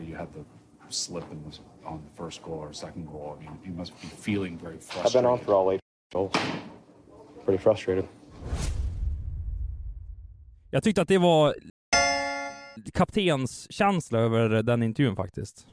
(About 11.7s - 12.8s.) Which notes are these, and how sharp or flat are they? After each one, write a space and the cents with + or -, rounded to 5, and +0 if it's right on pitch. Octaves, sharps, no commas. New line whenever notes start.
C#4 +15 F5 +0 A5 -20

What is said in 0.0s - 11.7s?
You had the slip in the, on the first goal or second goal. I mean, you must be feeling very frustrated. I've been on for all eight goals. pretty frustrated. Jag tyckte att det var